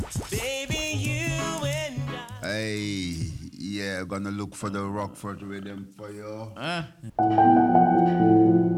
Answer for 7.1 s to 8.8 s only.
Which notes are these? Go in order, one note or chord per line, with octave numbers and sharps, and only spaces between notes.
A2 F#5
G5
B3
F#5
F3
F#5
F3
A2
F3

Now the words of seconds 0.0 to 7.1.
Baby, you and Hey, yeah, gonna look for the Rockford rhythm for you. Ah.